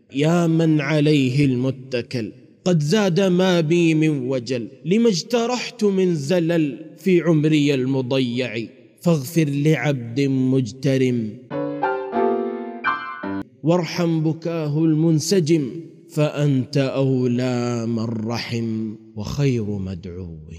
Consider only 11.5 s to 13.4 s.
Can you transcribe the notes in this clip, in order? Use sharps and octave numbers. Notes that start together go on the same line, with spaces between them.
D3 B4 C#5
G4 C5 G5 A5 F6
A#3 B3 F4 G4 A4
C6 D6 E6 F#6 G6 D7
G2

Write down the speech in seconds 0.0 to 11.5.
يا من عليه المتكل قد زاد ما بي من وجل لما اجترحت من زلل في عمري المضيع. فاغفر لعبد مجترم